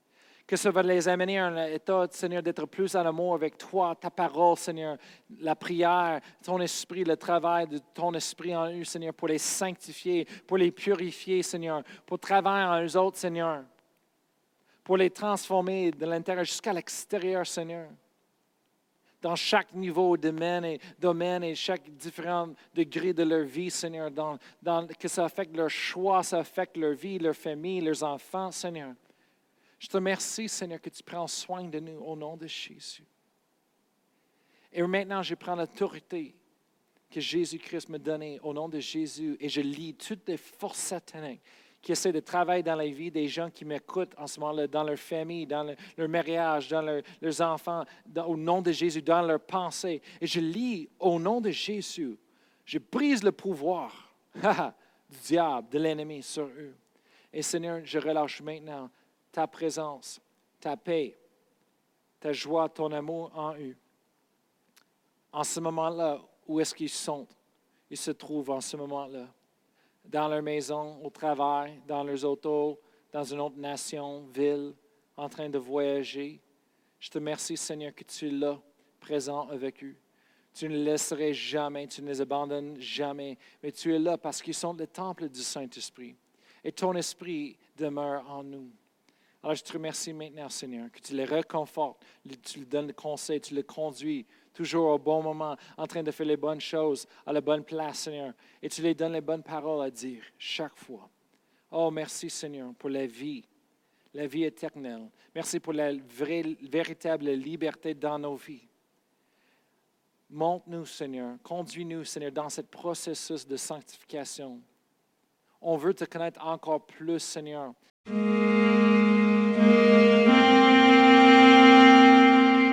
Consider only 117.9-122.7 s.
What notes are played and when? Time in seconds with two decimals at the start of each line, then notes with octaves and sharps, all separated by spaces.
118.11 G#3 A#3
119.58 G#3 A#3
120.31 A#3 C4